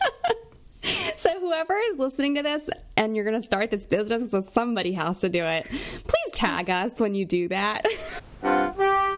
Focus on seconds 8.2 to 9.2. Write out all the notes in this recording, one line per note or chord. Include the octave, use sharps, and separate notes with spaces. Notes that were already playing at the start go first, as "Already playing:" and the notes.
G2 C4 F4 F#5
G4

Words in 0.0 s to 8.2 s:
so whoever is listening to this and you're going to start this business so somebody has to do it please tag us when you do that